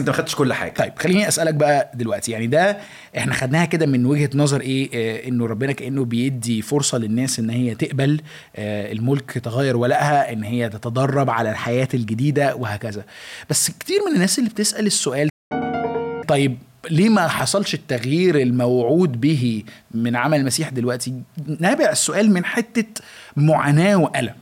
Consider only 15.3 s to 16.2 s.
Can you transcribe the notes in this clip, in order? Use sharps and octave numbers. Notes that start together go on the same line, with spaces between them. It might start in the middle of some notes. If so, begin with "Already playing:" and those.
F2 D#3 A#3 F#5
F#5
F5
A#4
A#4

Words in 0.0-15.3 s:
أنت ما خدتش كل حاجة طيب خليني أسألك بقى دلوقتي يعني ده إحنا خدناها كده من وجهة نظر إيه آه إنه ربنا كأنه بيدي فرصة للناس إن هي تقبل آه الملك تغير ولائها إن هي تتدرب على الحياة الجديدة وهكذا بس كتير من الناس اللي بتسأل السؤال